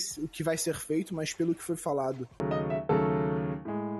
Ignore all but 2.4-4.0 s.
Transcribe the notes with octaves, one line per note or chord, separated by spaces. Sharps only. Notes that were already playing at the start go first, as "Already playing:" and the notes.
Already playing: D#2 C#3 F#3 A3
D#5
E5
D#2 C#3 F#3 A3 A4
A2 G#3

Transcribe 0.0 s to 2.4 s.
se, o que vai ser feito, mas pelo que foi falado,